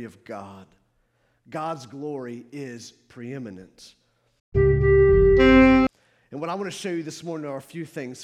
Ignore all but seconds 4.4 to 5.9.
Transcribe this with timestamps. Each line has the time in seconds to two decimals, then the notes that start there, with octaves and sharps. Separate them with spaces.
4.55 C#2 A2 C#3 G4
4.81 G4
5.08 G1 F2
5.39 C4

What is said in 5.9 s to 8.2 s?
And what I want to show you this morning are a few things.